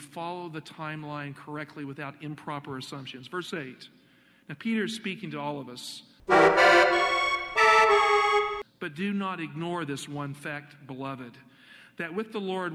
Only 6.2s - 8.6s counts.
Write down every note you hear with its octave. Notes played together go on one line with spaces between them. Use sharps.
E3 G3 E4 F#4 G4 A#4
F4 C5 D5 F#5 B5 F6
C#6
A4 E5 A5 A#5 D6
G#4 C#6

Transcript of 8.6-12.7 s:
but do not ignore this one fact, beloved, that with the Lord,